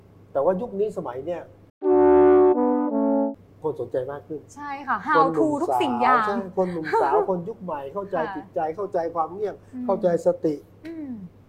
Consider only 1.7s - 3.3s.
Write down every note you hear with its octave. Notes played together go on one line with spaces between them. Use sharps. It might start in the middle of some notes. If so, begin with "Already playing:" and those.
D4 F#4
B3 D4
A3 C#4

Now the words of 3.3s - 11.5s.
คนสนใจมากขึ้น ใช่ค่ะค how นห to นุ่มทุกสาวสิ่งอย่างใช่คนหนุ่มสาวคนยุคใหม่เข้าใจค่ะจิตใจเข้าใจความเงียบอืมเข้าใจสติ อืม